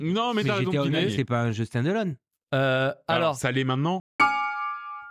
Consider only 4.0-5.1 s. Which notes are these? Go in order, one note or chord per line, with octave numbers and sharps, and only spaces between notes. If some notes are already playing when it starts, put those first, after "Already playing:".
G#5 D6 F6 C#7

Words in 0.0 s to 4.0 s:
Non, mais Mais t'as raison, c'est pas un jeu standalone. Euh, Alors, alors, ça l'est maintenant.